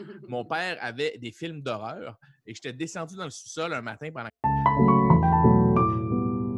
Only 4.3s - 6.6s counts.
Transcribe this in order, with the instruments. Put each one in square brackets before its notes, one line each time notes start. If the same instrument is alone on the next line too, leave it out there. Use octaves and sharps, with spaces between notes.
[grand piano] C#2 A5
B5
C#3 F#3 A3
C#6
E2 B5
G5
A5
B2 F#3 A3
A2 D6
G3 B3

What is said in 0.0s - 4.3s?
Mon père avait des films d'horreur et j'étais descendu dans le sous-sol un matin pendant